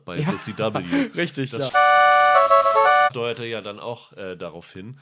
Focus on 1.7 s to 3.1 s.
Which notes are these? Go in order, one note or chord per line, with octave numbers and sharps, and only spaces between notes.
D5 F#5
C#5 E5
C#5 E5
C#5 E5
A4 C#5
D5 F#5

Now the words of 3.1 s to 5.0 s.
steuerte ja dann auch äh, darauf hin.